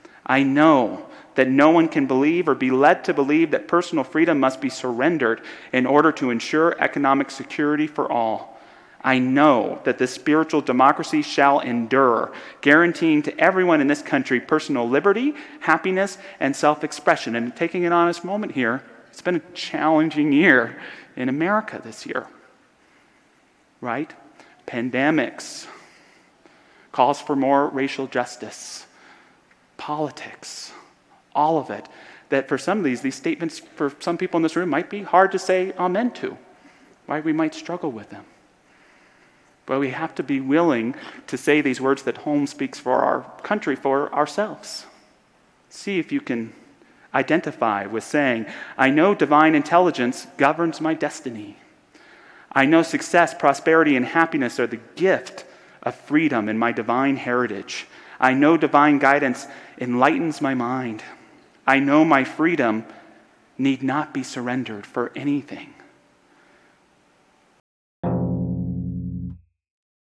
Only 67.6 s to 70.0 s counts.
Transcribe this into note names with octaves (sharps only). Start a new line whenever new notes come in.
B1 F2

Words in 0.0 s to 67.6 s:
I know that no one can believe or be led to believe that personal freedom must be surrendered in order to ensure economic security for all. I know that this spiritual democracy shall endure, guaranteeing to everyone in this country personal liberty, happiness, and self expression. And taking an honest moment here, it's been a challenging year in America this year. Right? Pandemics, calls for more racial justice, politics, all of it. That for some of these, these statements for some people in this room might be hard to say amen to, right? We might struggle with them. But we have to be willing to say these words that Holmes speaks for our country, for ourselves. See if you can identify with saying, I know divine intelligence governs my destiny. I know success, prosperity, and happiness are the gift of freedom in my divine heritage. I know divine guidance enlightens my mind. I know my freedom need not be surrendered for anything.